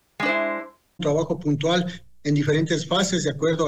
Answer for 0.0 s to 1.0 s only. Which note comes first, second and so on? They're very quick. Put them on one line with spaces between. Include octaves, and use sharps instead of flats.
G#3 D4 C5 E4